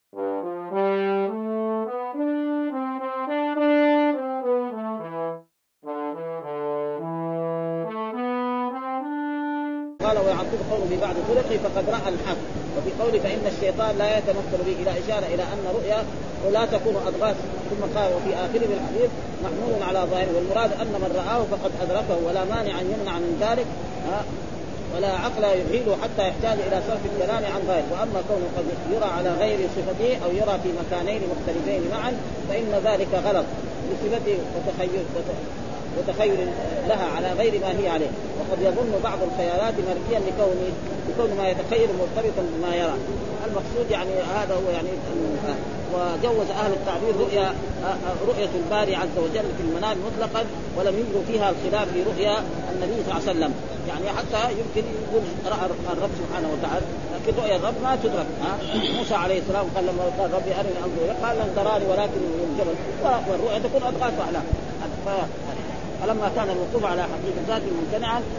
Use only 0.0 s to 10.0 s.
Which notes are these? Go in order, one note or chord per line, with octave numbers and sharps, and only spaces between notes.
G2
F3
G3
A3
B3
D4
C4
C4
D4
D4
C4
B3
A3
E3
D3
E3
D3
E3
A3
B3
C4
D4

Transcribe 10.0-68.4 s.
قال ويعقب قوله ببعض طرقه فقد رأى الحق. وفي قوله فإن الشيطان لا يتمثل به إلى إشارة إلى أن رؤيا ولا تكون أضغاث. ثم قال وفي اخره الحديث محمول على ظاهره والمراد أن من رآه فقد أدركه ولا مانع أن يمنع من ذلك ولا عقل يحيله حتى يحتاج إلى صرف الكلام عن غيره وأما كونه قد يرى على غير صفته أو يرى في مكانين مختلفين معا فإن ذلك غلط. بصفته وتخيل وتخيل لها على غير ما هي عليه. وقد يظن بعض الخيالات مرئيا لكون لكون ما يتخيل مرتبطا بما يرى. المقصود يعني هذا هو يعني وجوز أهل التعبير رؤيا رؤية الباري عز وجل في المنام مطلقا ولم يجروا فيها الخلاف في رؤيا النبي صلى الله عليه وسلم. يعني حتى يمكن يقول رأى الرب سبحانه وتعالى لكن رؤيا الرب ما تدرك. ها؟ موسى عليه السلام قال لما قال ربي أرني أنظر قال لن تراني ولكن من الجبل والرؤيا تكون اضغاث احلام فلما كان الوقوف على حقيقة ذاته ممتنعا